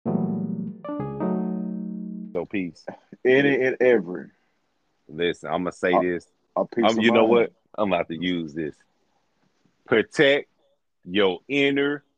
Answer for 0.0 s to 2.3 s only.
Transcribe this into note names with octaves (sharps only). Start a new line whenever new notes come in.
A#2 E3 F#3 G3 A3 B3
D4 D5
C#2 G#4
F#3 A3 D#4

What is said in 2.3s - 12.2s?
your peace. Any and every. Listen, I'm gonna say Uh, this. A piece Um, of you know mind. what? I'm about to use this. Protect your inner